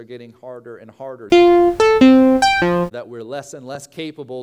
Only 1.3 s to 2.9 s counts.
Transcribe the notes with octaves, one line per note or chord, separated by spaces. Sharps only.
F4
A4
C4
G5
F3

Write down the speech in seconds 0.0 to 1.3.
are getting harder and harder,